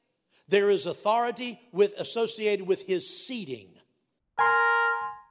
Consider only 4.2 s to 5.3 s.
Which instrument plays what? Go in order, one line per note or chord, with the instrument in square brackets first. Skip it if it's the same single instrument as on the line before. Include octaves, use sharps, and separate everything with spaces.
[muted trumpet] A#4 [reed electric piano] G#5 C6